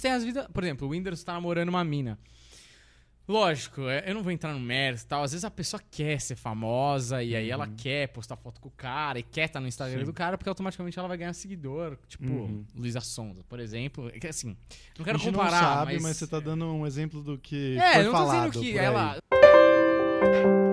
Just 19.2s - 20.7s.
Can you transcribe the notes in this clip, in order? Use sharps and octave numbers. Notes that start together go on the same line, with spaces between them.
G4 C5
D5
E4 C5
E4
G4
G3 C5
G3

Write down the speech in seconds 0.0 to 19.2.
têm as vidas. Por exemplo, o Whindersson tá namorando uma mina. Lógico, é, eu não vou entrar no mérito e tal. Às vezes a pessoa quer ser famosa e aí ela quer postar foto com o cara e quer estar no Instagram Sim. do cara porque automaticamente ela vai ganhar seguidor. Tipo, Uhum. Luísa Sonza, por exemplo. É que assim, não quero comparar, não sabe, mas... mas... você tá dando um exemplo do que É, foi não tô falado dizendo que ela.